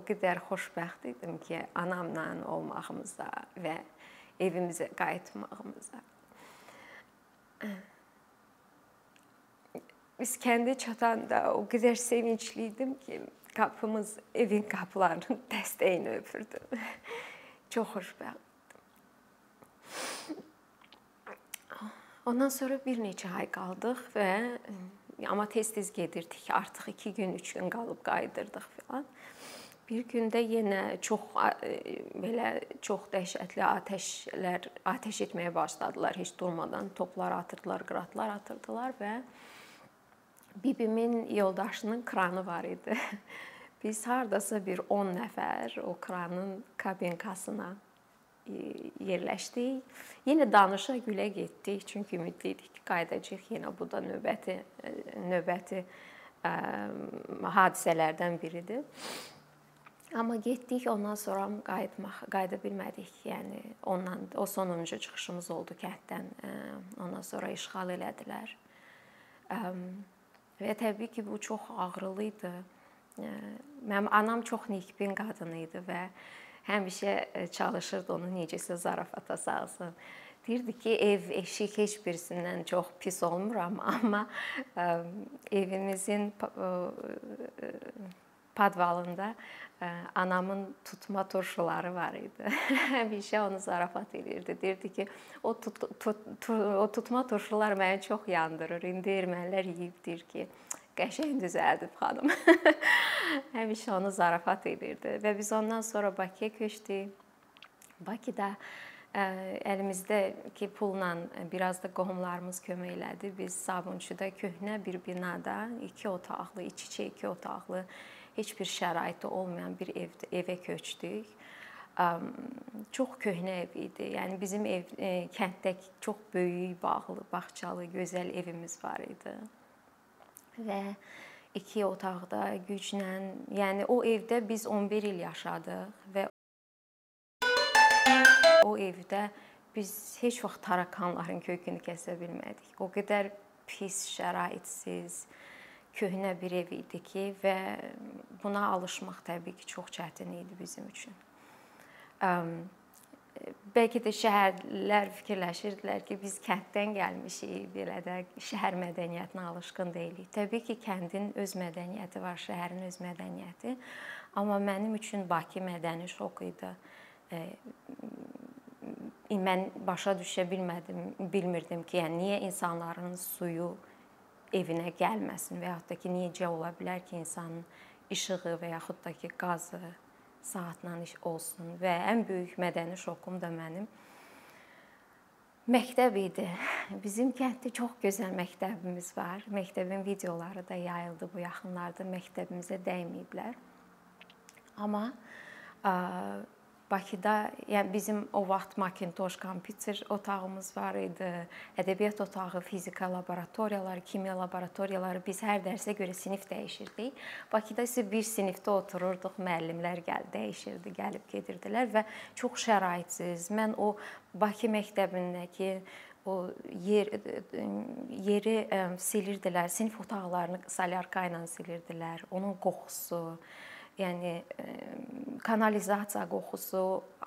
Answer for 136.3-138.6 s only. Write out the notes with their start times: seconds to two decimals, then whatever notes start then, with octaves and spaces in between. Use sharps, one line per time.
137.42 B4
137.57 D5
137.75 A5
137.91 A5
138.06 C4
138.25 G6
138.43 E4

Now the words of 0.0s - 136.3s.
qədər xoşbəxt idim ki, anamla olmağımıza və evimizə qayıtmağımıza. Biz kəndə çatanda o qədər sevincli idim ki, qapımız evin qapılarının dəstəyini öpürdüm. Çox xoşbəxt Ondan sonra bir neçə ay qaldıq və amma tez-tez gedirdik. Artıq 2 gün, 3 gün qalıb qayıdırdıq filan. Bir gündə yenə çox belə çox dəhşətli atəşlər, atəş etməyə başladılar heç durmadan. Toplar atırdılar, qıratlar atırdılar və bibimin yoldaşının kranı var idi. Biz hardasa bir 10 nəfər o kranın kabinkasına e, yerləşdik. Yenə danışa gülə getdik, çünki ümidli idik ki, qayıdacağıq yenə bu da növbəti e, növbəti ə, hadisələrdən biridir. Amma getdik, ondan sonra qayıtmaq, qayıda bilmədik. Yəni ondan o sonuncu çıxışımız oldu kənddən. Ondan sonra işğal elədilər. Və təbii ki, bu çox ağrılı idi. Mənim anam çox nikbin qadın idi və həmişə çalışırdı onu necəsə zarafata salsın. Deyirdi ki, ev, eşik heç birisindən çox pis olmuram, amma evimizin podvalında e, anamın tutma turşuları var idi. Həmişə onu zarafat edirdi. Deyirdi ki, o tut, tut, tut, o tutma turşular məni çox yandırır. İndi ermənilər yeyib deyir ki, qəşəng düzəldib xanım. Həmişə onu zarafat edirdi və biz ondan sonra Bakıya köçdük. Bakıda e, əlimizdəki pulla biraz da qohumlarımız kömək elədi. Biz Sabunçuda köhnə bir binada 2 otaqlı, iç-içə 2 otaqlı heç bir şəraiti olmayan bir ev evə köçdük. Çox köhnə ev idi. Yəni bizim ev e, kənddəki çox böyük, bağlı, bağçalı, gözəl evimiz var idi. Və iki otaqda güclə, yəni o evdə biz 11 il yaşadıq və